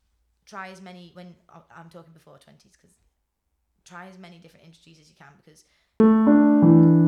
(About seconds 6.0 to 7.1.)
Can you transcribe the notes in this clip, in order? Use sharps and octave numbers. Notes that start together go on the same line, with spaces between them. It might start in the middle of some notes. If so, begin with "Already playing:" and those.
Already playing: A3
D4
E3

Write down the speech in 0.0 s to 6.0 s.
try as many when oh, i'm talking before 20s because try as many different industries as you can because